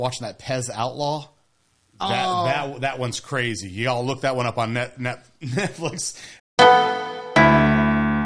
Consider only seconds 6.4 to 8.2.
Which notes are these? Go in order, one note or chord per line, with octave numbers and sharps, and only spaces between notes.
B3 A4
D2 E4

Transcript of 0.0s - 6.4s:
watching that Pez Outlaw. That, Oh. that that one's crazy. You all look that one up on net, net Netflix.